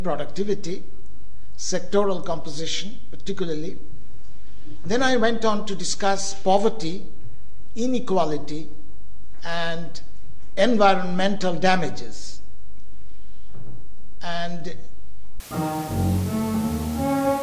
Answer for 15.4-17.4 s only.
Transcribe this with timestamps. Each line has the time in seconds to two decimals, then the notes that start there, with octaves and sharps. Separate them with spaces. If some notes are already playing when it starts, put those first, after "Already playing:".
15.52 D#3
15.93 F#1
16.29 A3
16.61 D#2
17.01 C#4